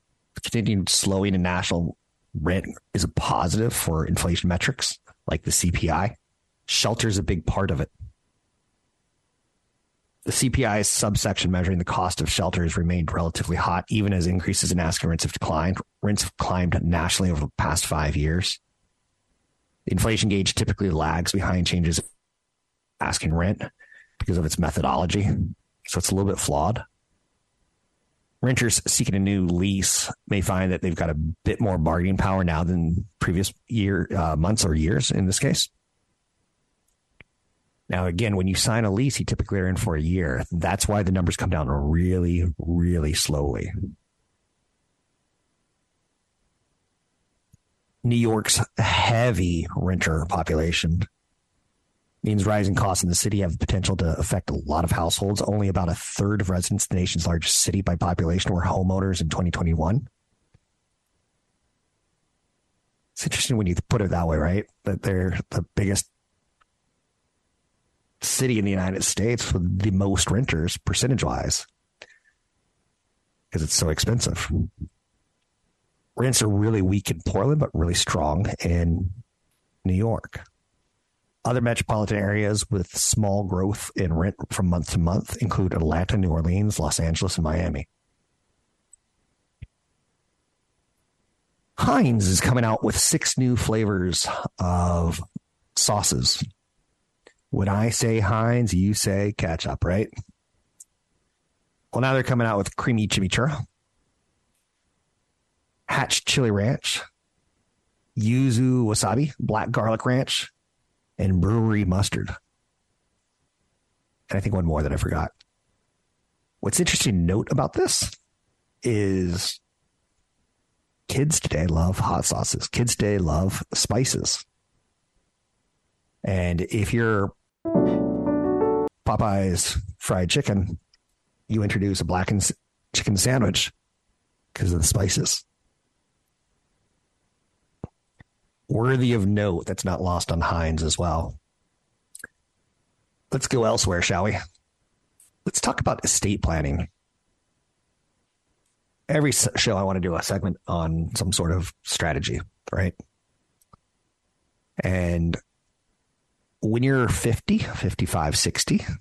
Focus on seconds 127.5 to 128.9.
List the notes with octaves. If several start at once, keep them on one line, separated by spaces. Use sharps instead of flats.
E4
C#2 B2 F#3 A3 D4
D4
F#4
A4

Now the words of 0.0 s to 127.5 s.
Continued slowing in national rent is a positive for inflation metrics like the CPI. Shelter is a big part of it. The CPI subsection measuring the cost of shelter has remained relatively hot, even as increases in asking rents have declined. Rents have climbed nationally over the past five years. The inflation gauge typically lags behind changes in asking rent because of its methodology. So it's a little bit flawed. Renters seeking a new lease may find that they've got a bit more bargaining power now than previous year, uh, months or years in this case. Now, again, when you sign a lease, you typically are in for a year. That's why the numbers come down really, really slowly. New York's heavy renter population means rising costs in the city have the potential to affect a lot of households. Only about a third of residents in the nation's largest city by population were homeowners in 2021. It's interesting when you put it that way, right? That they're the biggest city in the United States with the most renters percentage wise because it's so expensive. Rents are really weak in Portland, but really strong in New York. Other metropolitan areas with small growth in rent from month to month include Atlanta, New Orleans, Los Angeles, and Miami. Heinz is coming out with six new flavors of sauces when I say Heinz, you say ketchup, right? Well, now they're coming out with creamy chimichurri, Hatch chili ranch, yuzu wasabi, black garlic ranch, and brewery mustard. And I think one more that I forgot. What's interesting to note about this is Kids today love hot sauces. Kids today love spices. And if you're